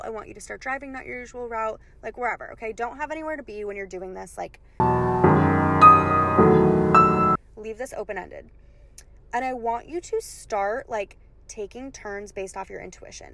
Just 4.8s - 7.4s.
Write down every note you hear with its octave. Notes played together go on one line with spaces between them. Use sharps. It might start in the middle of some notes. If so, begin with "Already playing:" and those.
Already playing: E2 B2 F#3 A5
F#2 D#3 G#3
D#6
E2 D#3 F#3 A3
E6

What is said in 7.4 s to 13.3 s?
leave this open-ended. And I want you to start like taking turns based off your intuition.